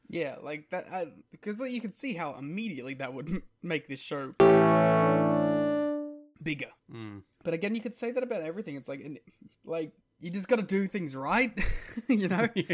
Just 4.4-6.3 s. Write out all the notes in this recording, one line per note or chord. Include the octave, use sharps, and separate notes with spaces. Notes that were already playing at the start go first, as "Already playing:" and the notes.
Already playing: A2 E3 A3 C#4 G4
D4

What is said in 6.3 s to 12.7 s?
bigger. Mm. But again, you could say that about everything. It's like, like you just got to do things right, you know.